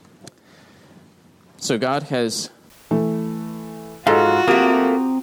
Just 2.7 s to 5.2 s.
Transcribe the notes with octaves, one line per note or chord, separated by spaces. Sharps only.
E3 A3
G#2 F4 F#4 G#4 A4 D#5 F5 F6
A3 A#3 C4 G4 A#5 D#6